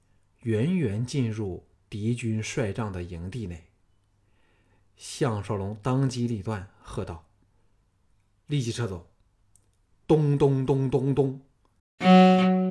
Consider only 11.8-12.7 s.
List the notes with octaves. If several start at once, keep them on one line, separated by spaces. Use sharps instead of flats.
F#3